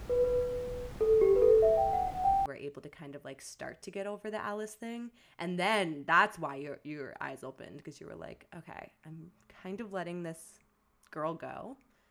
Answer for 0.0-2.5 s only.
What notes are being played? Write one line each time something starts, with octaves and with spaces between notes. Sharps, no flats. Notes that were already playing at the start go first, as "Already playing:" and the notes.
B4
B4
A4
G4
B4
A4
E5
G5
F#5
F#5
G5